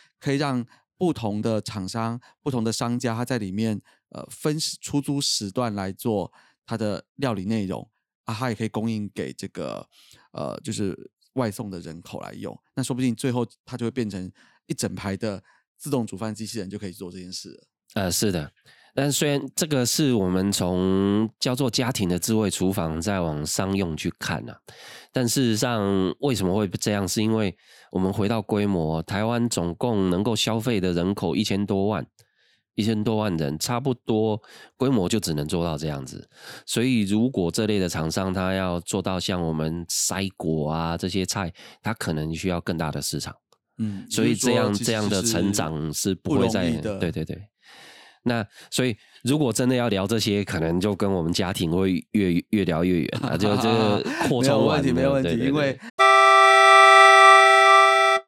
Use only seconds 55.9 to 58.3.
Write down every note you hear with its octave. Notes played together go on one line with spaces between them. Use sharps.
G4 E5 D6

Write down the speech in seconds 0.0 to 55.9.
可以让不同的厂商、不同的商家，他在里面呃分出租时段来做。它的料理内容啊，它也可以供应给这个呃，就是外送的人口来用。那说不定最后它就会变成一整排的自动煮饭机器人，就可以做这件事。呃，是的。但虽然这个是我们从叫做家庭的智慧厨房再往商用去看呢，但事实上为什么会这样？是因为我们回到规模，台湾总共能够消费的人口一千多万。一千多万人，差不多规模就只能做到这样子。所以，如果这类的厂商他要做到像我们塞果啊这些菜，他可能需要更大的市场。嗯，所以这样这样的成长是不会再对对对。那所以，如果真的要聊这些，可能就跟我们家庭会越越聊越远 啊，就就扩充问题没有问题。因为